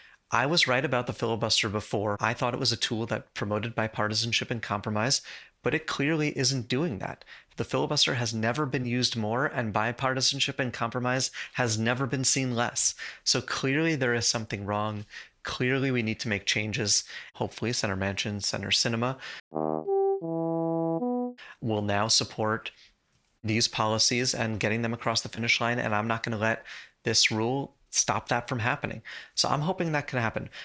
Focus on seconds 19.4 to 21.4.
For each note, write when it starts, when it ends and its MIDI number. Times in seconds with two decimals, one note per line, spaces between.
19.54 19.78 39
19.86 20.14 67
20.23 20.97 52
21.00 21.27 59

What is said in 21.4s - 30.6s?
will now support these policies and getting them across the finish line. And I'm not going to let this rule stop that from happening. So I'm hoping that can happen.